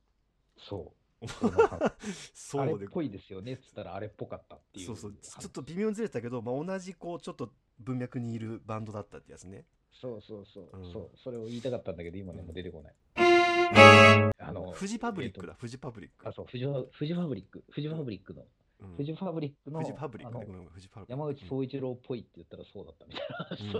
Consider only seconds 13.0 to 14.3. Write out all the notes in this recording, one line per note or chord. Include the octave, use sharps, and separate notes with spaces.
F4
G#2 A3 G#4 C#5 E5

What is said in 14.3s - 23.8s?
あの、フジパブリックえーだ、フジパブリック。とあ、そう、フジフジファブリック、フジファブリックの、うん。フジファブリックの、フジパブリックのフジパブリック。山口総一郎っぽいって言ったらそうだったみたいな。